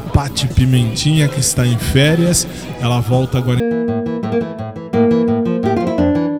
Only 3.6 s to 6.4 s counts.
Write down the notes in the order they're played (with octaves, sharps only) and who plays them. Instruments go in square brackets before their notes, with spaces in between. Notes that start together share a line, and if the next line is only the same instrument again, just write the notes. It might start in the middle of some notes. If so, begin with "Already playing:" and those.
Already playing: [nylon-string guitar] A#3
E3
A2
E3
A2 A3
A#3
E3 A3
A2
E3
A2 A#3
E3
A2
F3
A2 G4
F3 F4
E4
F2 D4
E3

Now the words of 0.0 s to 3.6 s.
Pati Pimentinha, que está em férias. Ela volta agora